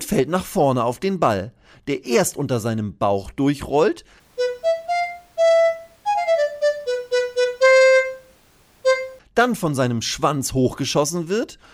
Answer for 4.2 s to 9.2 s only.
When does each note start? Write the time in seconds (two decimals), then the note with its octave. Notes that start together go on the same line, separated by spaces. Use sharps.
4.38 B4
4.63 E5
4.88 F5
5.37 E5
6.06 G#5
6.16 F5
6.26 E5
6.37 D5
6.61 D5
6.86 B4
7.11 B4
7.36 B4
7.61 C5
8.85 C5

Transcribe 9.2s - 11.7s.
dann von seinem Schwanz hochgeschossen wird